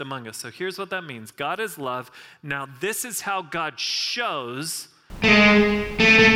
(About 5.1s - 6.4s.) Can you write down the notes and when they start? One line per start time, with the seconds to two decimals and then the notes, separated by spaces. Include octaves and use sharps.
5.24 A3
5.28 G#3
6.00 A3
6.19 A3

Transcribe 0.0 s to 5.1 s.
among us. So here's what that means God is love. Now, this is how God shows